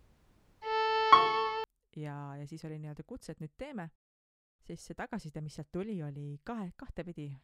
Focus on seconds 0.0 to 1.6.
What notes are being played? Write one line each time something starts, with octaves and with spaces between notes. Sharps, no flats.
A4
C#6